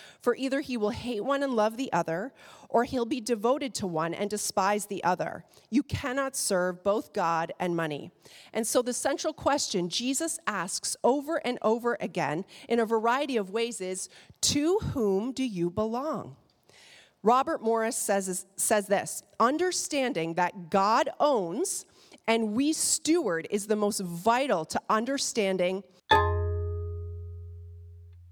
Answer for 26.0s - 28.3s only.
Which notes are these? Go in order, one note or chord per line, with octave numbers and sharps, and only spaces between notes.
F2 G#4 D#5 A5 C6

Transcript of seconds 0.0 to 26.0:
for either he will hate one and love the other, or he'll be devoted to one and despise the other. You cannot serve both God and money. And so the central question Jesus asks over and over again in a variety of ways is To whom do you belong? Robert Morris says, says this understanding that God owns and we steward is the most vital to understanding